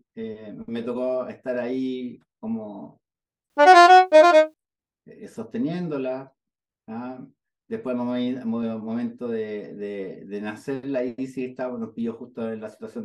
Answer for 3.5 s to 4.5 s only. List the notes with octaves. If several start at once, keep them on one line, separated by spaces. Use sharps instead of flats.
D4
F#4
F4
F#4
D#4
F4
D#4